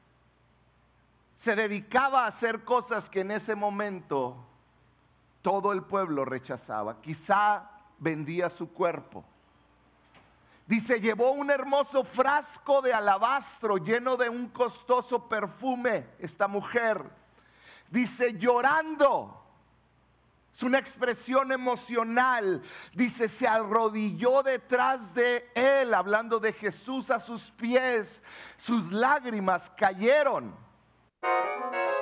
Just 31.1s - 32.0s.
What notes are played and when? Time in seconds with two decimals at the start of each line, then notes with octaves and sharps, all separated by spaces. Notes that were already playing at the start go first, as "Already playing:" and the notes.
31.23 F4 F#4 A#4 C5 D#5 F#5
31.43 G#4 D5 F#5
31.56 B3 C4
31.72 F4 A#4 C#5 E5 F#5
31.86 G#4 C5 C#5 E5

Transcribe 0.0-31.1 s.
se dedicaba a hacer cosas que en ese momento todo el pueblo rechazaba. Quizá vendía su cuerpo. Dice, llevó un hermoso frasco de alabastro lleno de un costoso perfume, esta mujer. Dice, llorando es una expresión emocional. Dice, se arrodilló detrás de él, hablando de Jesús a sus pies. Sus lágrimas cayeron